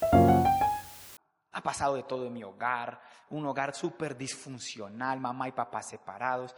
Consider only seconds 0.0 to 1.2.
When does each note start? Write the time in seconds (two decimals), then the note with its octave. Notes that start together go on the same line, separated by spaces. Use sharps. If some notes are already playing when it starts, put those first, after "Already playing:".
0.02 E5
0.12 F#2 C#3 F3 A#3 C#4 F5
0.28 F#5
0.45 G5
0.61 G#5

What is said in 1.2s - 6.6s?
Ha pasado de todo en mi hogar, un hogar súper disfuncional, mamá y papá separados.